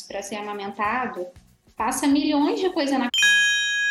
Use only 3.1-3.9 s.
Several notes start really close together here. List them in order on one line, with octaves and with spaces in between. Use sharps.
G7 D#7 G#6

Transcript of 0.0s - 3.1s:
para ser amamentado, passa milhões de coisas na